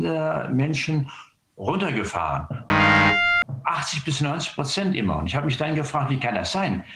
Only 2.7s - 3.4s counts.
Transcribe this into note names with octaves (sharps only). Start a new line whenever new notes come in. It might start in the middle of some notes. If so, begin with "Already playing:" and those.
Already playing: G2 D#3 G#3
F5